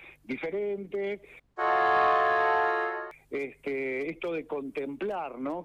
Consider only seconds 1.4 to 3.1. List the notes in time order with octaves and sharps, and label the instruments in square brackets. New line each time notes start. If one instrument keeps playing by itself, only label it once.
[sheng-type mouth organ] F4 F#4 A4 C#5 D#5 F#5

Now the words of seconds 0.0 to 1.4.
diferente,